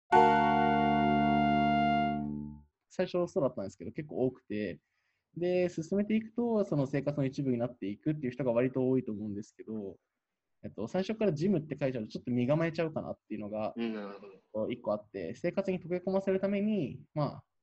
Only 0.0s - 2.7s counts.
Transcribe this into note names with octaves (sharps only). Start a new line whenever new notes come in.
D2 F#4 A#4 F5 A5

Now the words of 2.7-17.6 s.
最初そうだったんですけど、結構多くて、で、進めていくと、その生活の一部になっていくっていう人が割と多いと思うんですけど、えっと、最初からジムって書いちゃうと、ちょっと身構えちゃうかなっていうのが、うん、なるほど。一個あって、生活に溶け込ませるために、まあ、